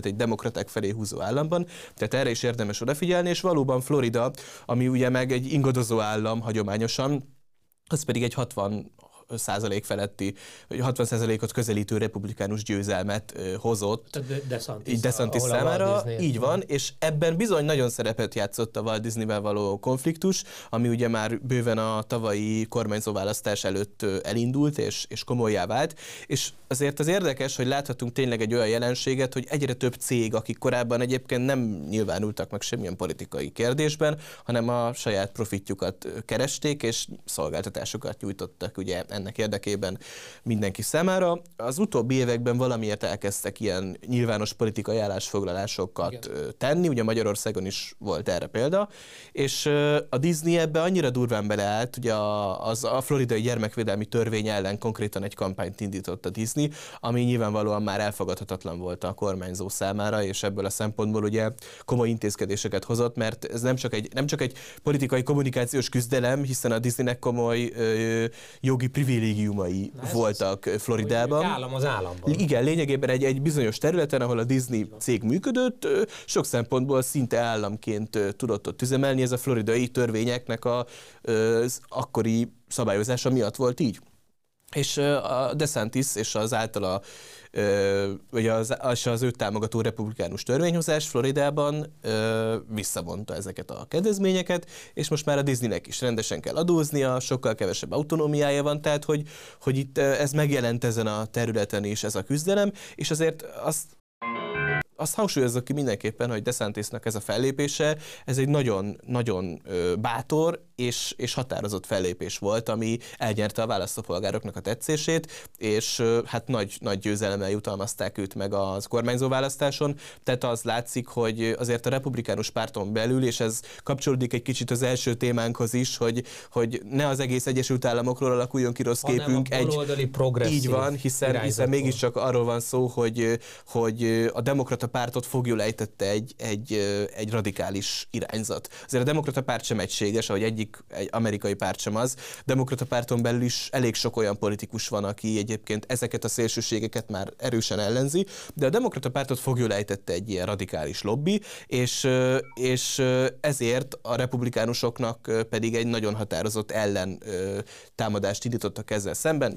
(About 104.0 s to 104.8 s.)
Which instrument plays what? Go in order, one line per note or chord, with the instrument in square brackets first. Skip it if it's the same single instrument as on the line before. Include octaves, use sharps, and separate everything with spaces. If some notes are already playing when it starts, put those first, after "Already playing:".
[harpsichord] A#2 G#5 [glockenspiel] C6 C7
[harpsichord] E3 F3 G#3
[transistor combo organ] D2 G5 [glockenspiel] F#6 D7 E7
[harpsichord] B2 G#4 E5 [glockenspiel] B6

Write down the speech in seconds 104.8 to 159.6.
azt hangsúlyozok ki mindenképpen, hogy DeSantisnak ez a fellépése, ez egy nagyon-nagyon bátor és, és határozott fellépés volt, ami elnyerte a választópolgároknak a tetszését, és hát nagy, nagy győzelemmel jutalmazták őt meg az kormányzó választáson, tehát az látszik, hogy azért a republikánus párton belül, és ez kapcsolódik egy kicsit az első témánkhoz is, hogy, hogy ne az egész Egyesült Államokról alakuljon ki rossz képünk. egy, így van, hiszen, hiszen mégiscsak arról van szó, hogy, hogy a demokrata pártot fogjul ejtette egy, egy, egy radikális irányzat. Azért a demokrata párt sem egységes, ahogy egyik egy amerikai párt sem az. Demokrata párton belül is elég sok olyan politikus van, aki egyébként ezeket a szélsőségeket már erősen ellenzi, de a demokrata pártot fogjul ejtette egy ilyen radikális lobby, és, és ezért a republikánusoknak pedig egy nagyon határozott ellen támadást indítottak ezzel szemben.